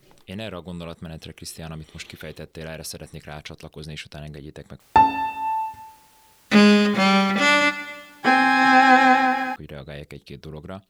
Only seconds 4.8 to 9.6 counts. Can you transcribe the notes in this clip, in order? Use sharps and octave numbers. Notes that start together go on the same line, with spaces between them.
A5
G#3
G3
D4
C4 G#5